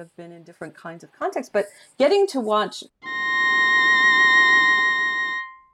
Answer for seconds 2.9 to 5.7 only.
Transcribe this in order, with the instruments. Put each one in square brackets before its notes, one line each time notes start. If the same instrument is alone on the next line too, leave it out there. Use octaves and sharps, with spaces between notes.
[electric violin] C6 A#6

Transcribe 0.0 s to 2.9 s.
have been in different kinds of contexts. But getting to watch,